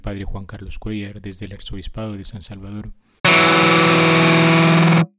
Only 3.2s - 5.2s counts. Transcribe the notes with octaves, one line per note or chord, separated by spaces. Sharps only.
E3 F#3